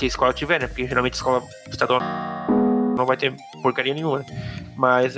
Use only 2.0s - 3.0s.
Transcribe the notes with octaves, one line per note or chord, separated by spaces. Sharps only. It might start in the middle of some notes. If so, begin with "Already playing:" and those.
Already playing: F#2 D#3 F#3 A#3
G#3 B3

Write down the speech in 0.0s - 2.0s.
a escola tiver, né? Porque geralmente a escola estadual